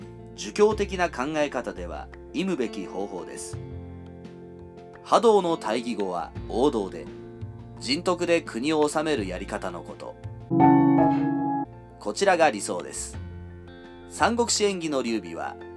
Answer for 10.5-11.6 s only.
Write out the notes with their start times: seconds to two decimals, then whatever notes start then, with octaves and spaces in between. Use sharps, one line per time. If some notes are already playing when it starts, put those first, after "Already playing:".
Already playing: C#3 E3 F#3
10.60 C#4 F#5 A5
10.79 C#4
10.98 D#3 E5 G#5
11.17 D#3
11.36 D#3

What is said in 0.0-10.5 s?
儒教的な考え方では忌むべき方法です。波動の大義語は王道で、人徳で国を治めるやり方のこと。